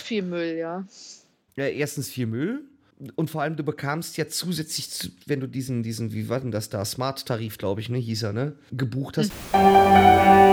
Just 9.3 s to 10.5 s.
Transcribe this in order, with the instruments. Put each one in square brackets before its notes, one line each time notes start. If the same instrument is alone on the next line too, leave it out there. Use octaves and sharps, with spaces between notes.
[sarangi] G3 [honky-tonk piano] G5
[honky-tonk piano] G5
[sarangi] G3
[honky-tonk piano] F#5
[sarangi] G3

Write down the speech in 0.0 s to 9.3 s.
viel Müll, ja. Ja, erstens viel Müll. Und vor allem, du bekamst ja zusätzlich, zu, wenn du diesen, diesen, wie war denn das da, Smart-Tarif, glaube ich, ne, hieß er, ne, gebucht hast, Mhm.